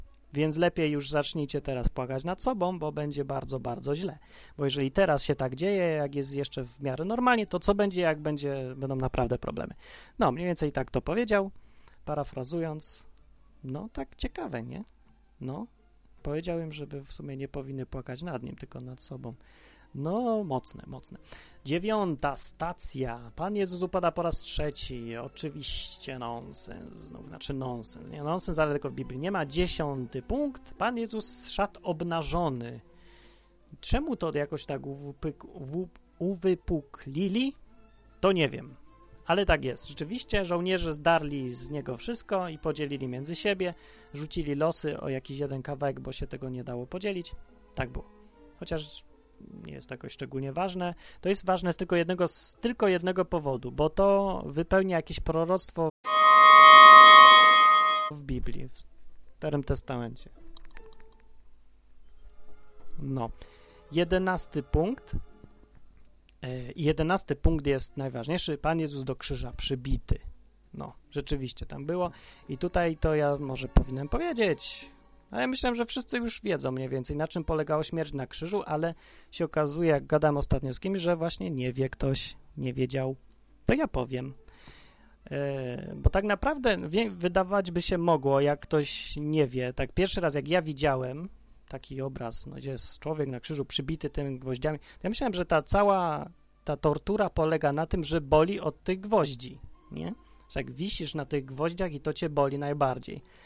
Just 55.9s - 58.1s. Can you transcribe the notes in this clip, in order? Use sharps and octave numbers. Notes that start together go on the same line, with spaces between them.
D#5 C6 C#6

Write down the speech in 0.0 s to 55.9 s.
Więc lepiej już zacznijcie teraz płakać nad sobą, bo będzie bardzo, bardzo źle. Bo jeżeli teraz się tak dzieje, jak jest jeszcze w miarę normalnie, to co będzie, jak będzie, będą naprawdę problemy. No, mniej więcej tak to powiedział, parafrazując. No, tak ciekawe, nie? No, powiedział im, żeby w sumie nie powinny płakać nad nim, tylko nad sobą. No, mocne, mocne. Dziewiąta stacja. Pan Jezus upada po raz trzeci. Oczywiście nonsens. Znów, znaczy nonsens. Nie nonsens, ale tylko w Biblii. Nie ma dziesiąty punkt. Pan Jezus szat obnażony. Czemu to jakoś tak uwypuk, uwypuklili? To nie wiem. Ale tak jest. Rzeczywiście żołnierze zdarli z niego wszystko i podzielili między siebie. Rzucili losy o jakiś jeden kawałek, bo się tego nie dało podzielić. Tak było. Chociaż nie jest jakoś szczególnie ważne. To jest ważne z tylko jednego, z tylko jednego powodu, bo to wypełnia jakieś proroctwo